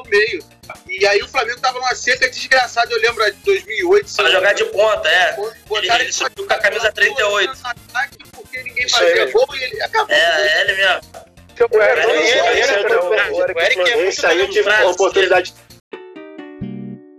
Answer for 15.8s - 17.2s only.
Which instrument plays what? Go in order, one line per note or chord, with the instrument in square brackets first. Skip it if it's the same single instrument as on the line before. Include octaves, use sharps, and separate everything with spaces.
[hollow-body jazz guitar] F#4 A4
D#4 G4
D4 F#4
[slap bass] C3 G3 A#3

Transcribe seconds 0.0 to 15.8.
meio. E aí o Flamengo tava numa seca desgraçada, eu lembro de 2008. Pra jogar de ponta, é. Ele, ele subiu com a camisa 38. Porque ninguém fazia gol e ele acabou. É, ele mesmo. Esse aí eu tive a oportunidade